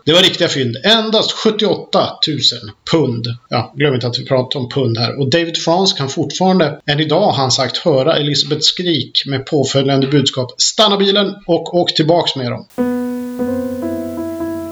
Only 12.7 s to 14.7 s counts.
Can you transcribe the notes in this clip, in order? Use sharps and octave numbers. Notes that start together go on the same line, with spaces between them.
B3
B3
C4
E4
E4
E4